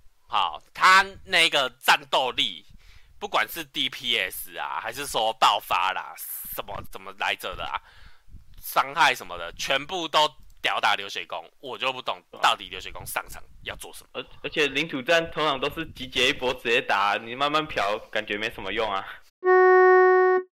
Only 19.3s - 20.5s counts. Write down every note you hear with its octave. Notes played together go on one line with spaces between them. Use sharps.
F#4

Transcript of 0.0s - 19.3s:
好，他那个战斗力，不管是 DPS 啊，还是说爆发啦，什么怎么来着的啊，伤害什么的，全部都。吊打流水工，我就不懂到底流水工上场要做什么。而而且领土战通常都是集结一波直接打，你慢慢嫖感觉没什么用啊。